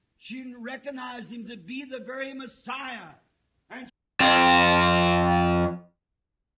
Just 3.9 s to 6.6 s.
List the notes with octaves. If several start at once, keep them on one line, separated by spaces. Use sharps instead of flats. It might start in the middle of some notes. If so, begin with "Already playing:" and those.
F2 C4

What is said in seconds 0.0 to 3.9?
She recognized him to be the very Messiah. And